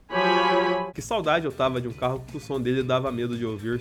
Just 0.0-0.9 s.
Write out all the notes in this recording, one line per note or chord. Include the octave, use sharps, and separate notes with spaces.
F3 F#3 G4 C#5 G#5 B5